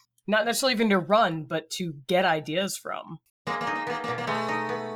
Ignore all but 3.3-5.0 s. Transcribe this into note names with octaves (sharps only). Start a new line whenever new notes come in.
G#3 A#3
A#3
D#4
A#3
A#3 B3
A#3
B2
A#3
G#3 A3
D#4
B3